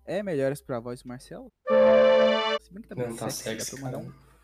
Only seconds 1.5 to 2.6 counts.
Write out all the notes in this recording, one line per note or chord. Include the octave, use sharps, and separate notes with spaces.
A3 C5 D5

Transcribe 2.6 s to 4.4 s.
Se bem que tá Não muito tá sexy, dá sexy, pra mandar cara.